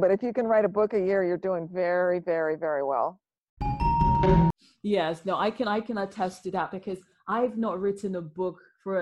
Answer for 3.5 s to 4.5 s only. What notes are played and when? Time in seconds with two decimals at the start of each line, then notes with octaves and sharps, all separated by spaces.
3.61 C#3 G#5
3.80 D#3 A#5
4.00 C#3 A#5
4.15 D#3
4.23 F#3
4.29 E3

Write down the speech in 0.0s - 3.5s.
But if you can write a book a year, you're doing very, very, very well.